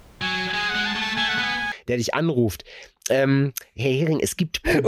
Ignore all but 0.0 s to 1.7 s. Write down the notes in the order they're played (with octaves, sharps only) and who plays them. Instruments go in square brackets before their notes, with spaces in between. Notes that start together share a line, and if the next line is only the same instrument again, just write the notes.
[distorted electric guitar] F#3 [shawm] G#5
[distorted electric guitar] G#3 [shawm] G#5
[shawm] F#5
[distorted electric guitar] G#3
[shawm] A5
[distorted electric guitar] A3
[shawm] A5
[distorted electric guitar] A3 [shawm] G#5
[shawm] F#5
[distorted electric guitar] B3 [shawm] G#5